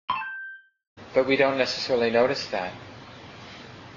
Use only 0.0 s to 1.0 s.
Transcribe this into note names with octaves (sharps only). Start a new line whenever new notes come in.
C6
A5
G6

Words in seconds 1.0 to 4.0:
But we don't necessarily notice that.